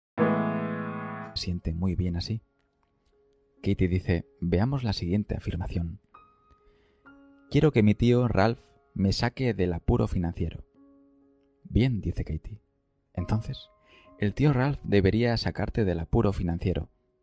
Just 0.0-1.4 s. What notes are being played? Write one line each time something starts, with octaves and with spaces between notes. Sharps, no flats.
A2 E3 G#3 B3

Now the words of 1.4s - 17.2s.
siente muy bien así. Katie dice, veamos la siguiente afirmación. Quiero que mi tío Ralph me saque del apuro financiero. Bien, dice Katie. Entonces, el tío Ralph debería sacarte del apuro financiero,